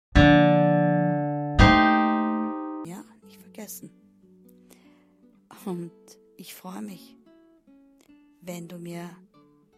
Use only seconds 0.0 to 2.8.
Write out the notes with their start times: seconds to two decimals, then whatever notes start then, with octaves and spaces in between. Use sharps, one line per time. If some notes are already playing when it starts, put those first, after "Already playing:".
0.15 D3 F3 A#3
1.59 A3 A#3 D#4 G4 C5